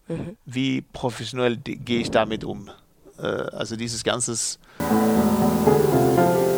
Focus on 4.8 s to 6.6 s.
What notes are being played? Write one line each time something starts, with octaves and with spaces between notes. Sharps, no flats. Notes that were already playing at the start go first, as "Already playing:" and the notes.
Already playing: A1 E2 B4
A2
E1
E2
D2 G#4
G4
C3 F4
F#4
F3 F4
G4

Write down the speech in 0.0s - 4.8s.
Mhm. Wie professionell gehe ich damit um? Äh, also dieses ganze